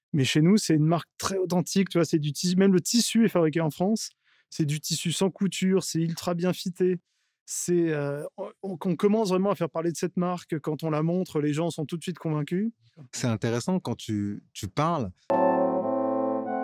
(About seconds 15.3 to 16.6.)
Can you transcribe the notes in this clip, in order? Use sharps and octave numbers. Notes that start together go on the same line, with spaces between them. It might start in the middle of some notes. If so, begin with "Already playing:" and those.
Already playing: A2 F#3 A3 C4 A5
A2 A3 C4
A3 C4 F#5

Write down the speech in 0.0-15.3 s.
Mais chez nous, c'est une marque très authentique. Tu vois, c'est du tissu, même le tissu est fabriqué en France. C'est du tissu sans couture, c'est ultra bien fité. C'est, euh, on, on commence vraiment à faire parler de cette marque. Quand on la montre, les gens sont tout de suite convaincus. C'est intéressant quand tu, tu parles,